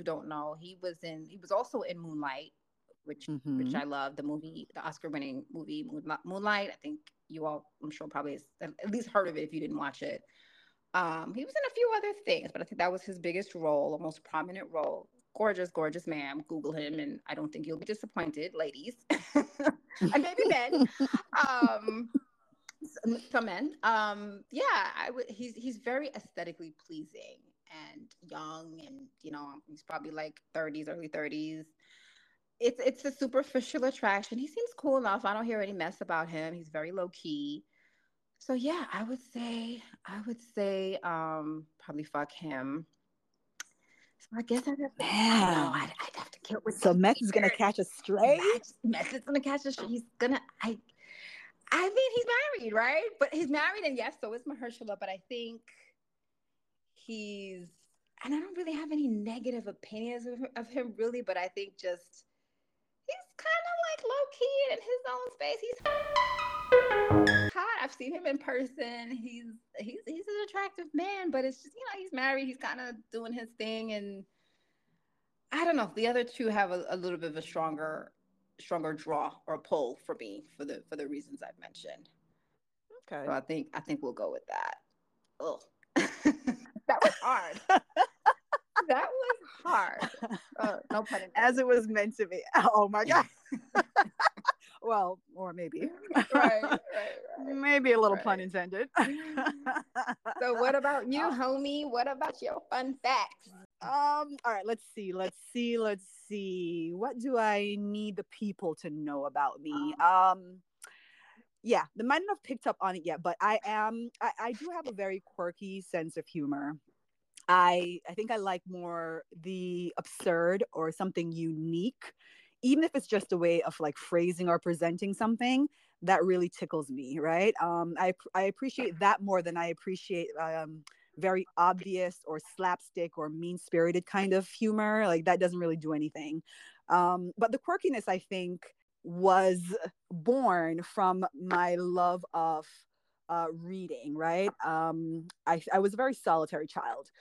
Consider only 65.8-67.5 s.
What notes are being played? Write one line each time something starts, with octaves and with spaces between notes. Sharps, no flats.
D5
B5
D#6
B4
G#4
G#2
G#6